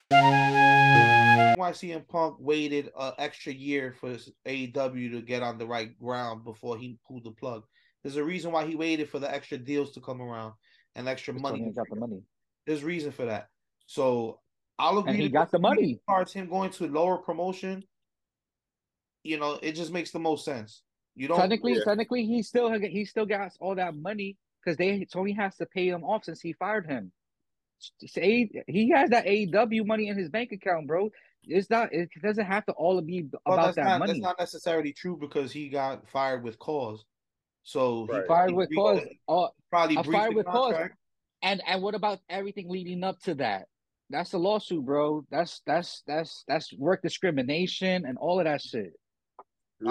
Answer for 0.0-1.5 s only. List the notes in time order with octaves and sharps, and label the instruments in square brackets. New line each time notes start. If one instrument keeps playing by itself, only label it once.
[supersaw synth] C#3 [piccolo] F5
[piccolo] A#5
G#5
G#5
[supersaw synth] A#2
[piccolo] F5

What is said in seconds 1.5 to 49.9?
why CM Punk waited an extra year for his AEW to get on the right ground before he pulled the plug. There's a reason why he waited for the extra deals to come around and extra Just money. told him to he got the money. There's reason for that. So I'll agree. And he to got the money. As far as him going to lower promotion, you know, it just makes the most sense. You don't Technically, yeah. technically, he still he still got all that money because they Tony has to pay him off since he fired him. Say he has that AEW money in his bank account, bro. It's not. It doesn't have to all be Well, about that's that not money. that's not necessarily true because he got fired with cause. So he, fired he with cause. Oh, probably a fired the with cause. and and what about everything leading up to that? That's a lawsuit, bro. That's that's that's that's work discrimination and all of that shit. You